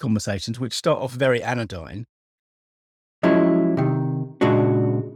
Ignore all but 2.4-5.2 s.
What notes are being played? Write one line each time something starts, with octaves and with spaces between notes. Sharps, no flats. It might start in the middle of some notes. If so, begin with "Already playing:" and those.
F3 F#3 G#3 C#4 E4
C3 D#3
A#2 C#3 G#3 D4 F#4